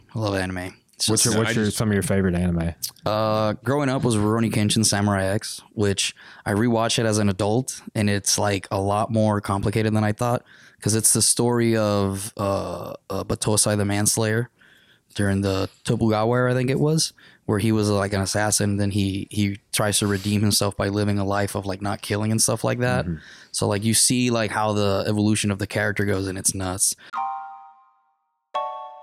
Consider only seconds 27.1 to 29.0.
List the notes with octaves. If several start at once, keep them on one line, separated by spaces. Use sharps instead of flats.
G5 A#5 C6 C#6 D#6 F6
D5 D#5 F#5 A5 C#6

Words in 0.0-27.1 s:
I love anime. It's what's your what's your just- some of your favorite anime? uh, growing up was Rurouni Kenshin Samurai X, which I rewatched it as an adult, and it's like a lot more complicated than I thought because it's the story of uh, uh, Battosai the Manslayer during the Tokugawa era, I think it was, where he was like an assassin. Then he he tries to redeem himself by living a life of like not killing and stuff like that. So like you see like how the evolution of the character goes, and it's nuts.